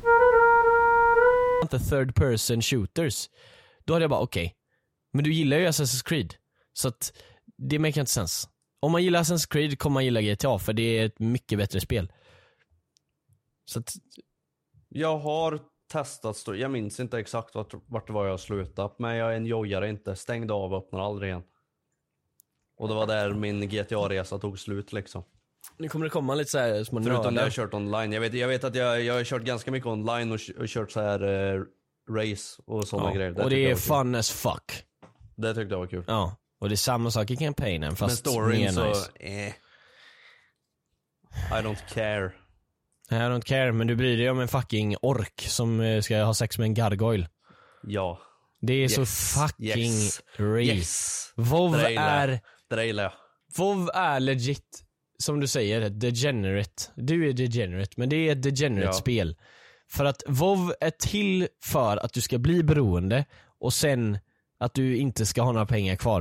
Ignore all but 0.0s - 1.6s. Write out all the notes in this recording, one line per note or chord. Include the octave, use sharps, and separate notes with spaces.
A#4
B4
A#4
A#4
A#4
B4